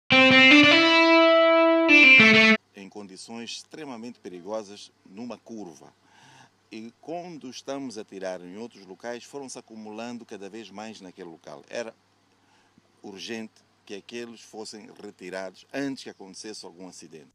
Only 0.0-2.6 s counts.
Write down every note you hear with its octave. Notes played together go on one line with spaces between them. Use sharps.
C4
C4
D4
D4
E4
D4
C4
A3
A3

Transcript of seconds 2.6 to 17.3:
em condições extremamente perigosas numa curva. E quando estamos a tirar em outros locais, foram-se acumulando cada vez mais naquele local. Era urgente que aqueles fossem retirados antes que acontecesse algum acidente.